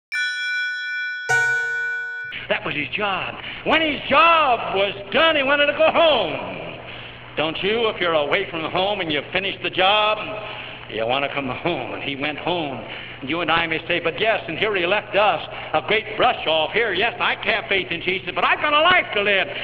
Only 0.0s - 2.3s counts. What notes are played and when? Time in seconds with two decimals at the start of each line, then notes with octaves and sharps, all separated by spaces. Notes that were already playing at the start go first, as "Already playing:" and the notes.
0.12 F#6 A6 D7
1.29 A#4 F#5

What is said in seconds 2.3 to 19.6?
That was His job. When His job was done, He wanted to go home. Don't you? If you're away from home and you've finished the job, you want to come home. And He went home And you and I may say, but yes, and here he left us a great brush off. Here, yes, I have faith in Jesus, but I've got a life to live.